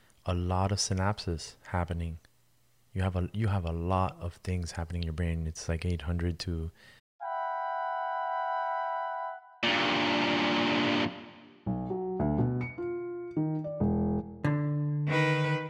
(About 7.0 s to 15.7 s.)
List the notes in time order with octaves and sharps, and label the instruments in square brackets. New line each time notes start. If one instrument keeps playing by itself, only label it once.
[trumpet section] E5 F#5 G5 B5
[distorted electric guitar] G2 A#2
[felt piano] B1
F#3
D2
B2
C#7
F4
D#3
D5
E1
[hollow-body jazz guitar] D3
[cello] D#3 B4